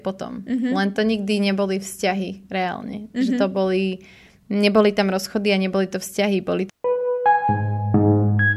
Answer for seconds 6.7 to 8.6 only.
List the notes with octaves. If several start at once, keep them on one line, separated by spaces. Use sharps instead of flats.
B4
G#5
G#2
G#2
G#6